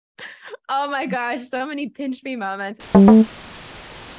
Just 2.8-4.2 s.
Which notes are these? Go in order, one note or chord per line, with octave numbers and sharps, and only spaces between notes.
G3
A3